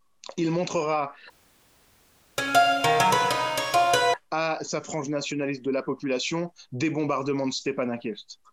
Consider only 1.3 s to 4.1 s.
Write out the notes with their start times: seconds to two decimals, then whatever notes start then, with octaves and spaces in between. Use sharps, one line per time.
2.38 C#4
2.55 F5
2.84 D#3
3.00 F#3
3.12 B4
3.30 D#4
3.57 C#5
3.74 F4
3.93 B4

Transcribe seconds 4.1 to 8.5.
à sa frange nationaliste de la population des bombardements de Stepanakert.